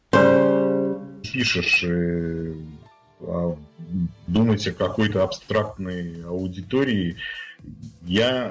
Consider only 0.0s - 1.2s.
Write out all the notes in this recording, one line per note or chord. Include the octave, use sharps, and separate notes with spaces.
C#3 G3 C5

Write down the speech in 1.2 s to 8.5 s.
пишешь, и, а, думать о какой-то абстрактной аудитории, я,